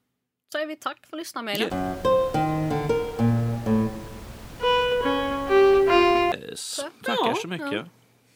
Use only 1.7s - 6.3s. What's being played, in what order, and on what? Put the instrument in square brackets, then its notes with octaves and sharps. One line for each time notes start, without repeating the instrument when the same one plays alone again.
[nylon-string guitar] F#2
C5
D#3
D3
A#4
A#2
A2
[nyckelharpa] B4
C#4
G4
F4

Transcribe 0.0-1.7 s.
säger vi tack för lyssnarmailen.